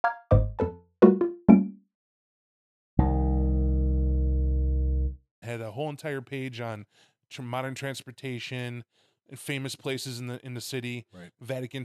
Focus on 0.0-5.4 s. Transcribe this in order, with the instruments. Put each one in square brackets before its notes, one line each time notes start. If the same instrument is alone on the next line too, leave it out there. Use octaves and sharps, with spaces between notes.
[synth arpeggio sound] F5 A#5 D6 F6 G#6
G1 G#2 C5 D#5 D6
F2 A4 B4 A5
G3 A3 F4 F#4 A#4 B4
F4
G3 A3 A#3 C#4 F4 D7
[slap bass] C2 D#3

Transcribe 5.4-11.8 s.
had a whole entire page on tr- modern transportation, and famous places in the in the city, Right. Vatican